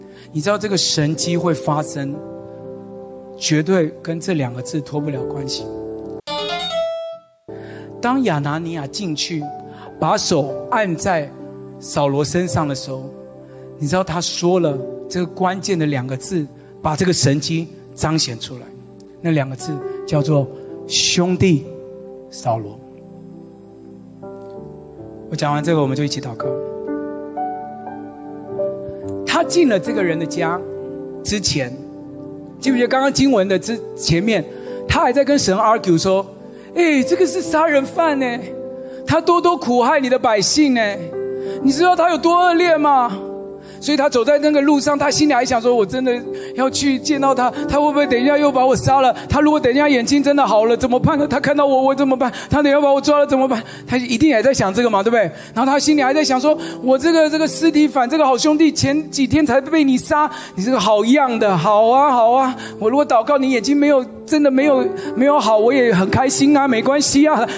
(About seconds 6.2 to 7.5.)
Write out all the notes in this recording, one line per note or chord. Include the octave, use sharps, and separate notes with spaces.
D4
G#4
F4
F#5
E5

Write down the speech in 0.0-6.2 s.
你知道这个神迹会发生，绝对跟这两个字脱不了关系。